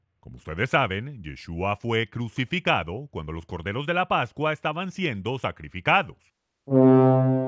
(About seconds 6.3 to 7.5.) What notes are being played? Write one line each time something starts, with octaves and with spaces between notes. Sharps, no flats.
C3